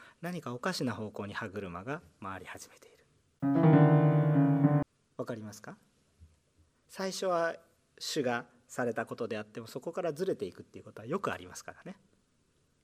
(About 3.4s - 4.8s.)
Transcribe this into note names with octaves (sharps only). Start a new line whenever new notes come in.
C#3
E3
D#3
D3
C#3
D3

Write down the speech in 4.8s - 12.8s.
わかりますか？最初は主がされたことであってもそこからずれていくっていうことはよくありますからね。